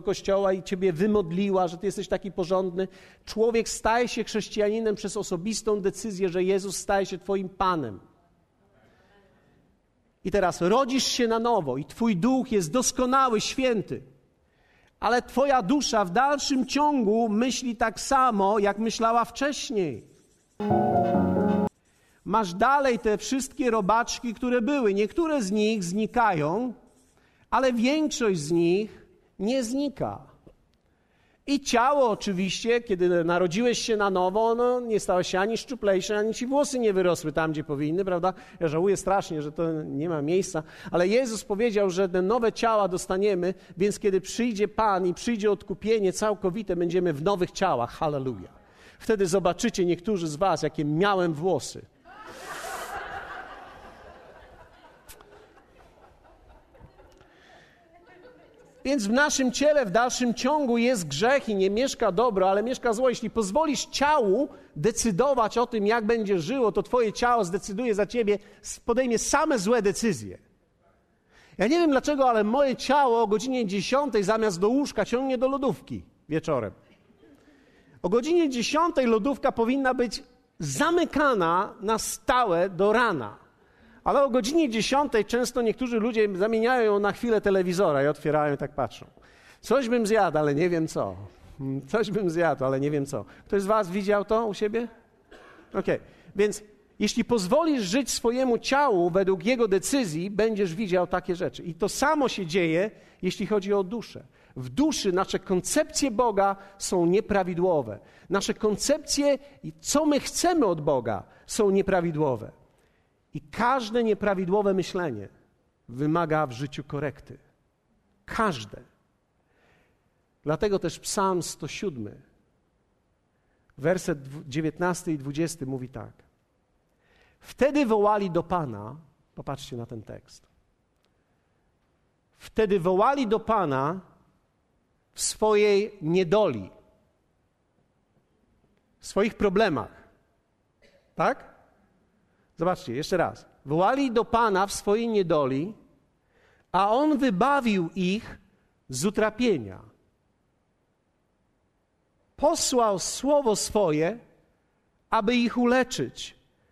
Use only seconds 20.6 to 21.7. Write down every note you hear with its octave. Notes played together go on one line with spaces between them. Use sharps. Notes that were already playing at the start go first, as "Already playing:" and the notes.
Already playing: G#3
A#2 F#5
F#3 F5
F#2
G#3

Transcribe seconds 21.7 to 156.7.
Masz dalej te wszystkie robaczki, które były. Niektóre z nich znikają, ale większość z nich nie znika. I ciało oczywiście, kiedy narodziłeś się na nowo, no, nie stałeś się ani szczuplejsze, ani ci włosy nie wyrosły tam, gdzie powinny, prawda? Ja żałuję strasznie, że to nie ma miejsca, ale Jezus powiedział, że te nowe ciała dostaniemy, więc kiedy przyjdzie Pan i przyjdzie odkupienie całkowite, będziemy w nowych ciałach. Hallelujah. Wtedy zobaczycie niektórzy z was, jakie miałem włosy. Więc w naszym ciele w dalszym ciągu jest grzech i nie mieszka dobro, ale mieszka zło. Jeśli pozwolisz ciału decydować o tym, jak będzie żyło, to twoje ciało zdecyduje za ciebie, podejmie same złe decyzje. Ja nie wiem dlaczego, ale moje ciało o godzinie 10 zamiast do łóżka ciągnie do lodówki wieczorem. O godzinie 10 lodówka powinna być zamykana na stałe do rana. Ale o godzinie 10 często niektórzy ludzie zamieniają ją na chwilę telewizora i otwierają i tak patrzą. Coś bym zjadł, ale nie wiem co. Coś bym zjadł, ale nie wiem co. Ktoś z Was widział to u siebie? Okej, okay. więc jeśli pozwolisz żyć swojemu ciału według jego decyzji, będziesz widział takie rzeczy. I to samo się dzieje, jeśli chodzi o duszę. W duszy nasze koncepcje Boga są nieprawidłowe. Nasze koncepcje, co my chcemy od Boga, są nieprawidłowe. I każde nieprawidłowe myślenie wymaga w życiu korekty. Każde. Dlatego też Psalm 107, werset 19 i 20 mówi tak. Wtedy wołali do Pana, popatrzcie na ten tekst. Wtedy wołali do Pana w swojej niedoli, w swoich problemach. Tak? Zobaczcie, jeszcze raz. Wołali do Pana w swojej niedoli, a On wybawił ich z utrapienia. Posłał słowo swoje, aby ich uleczyć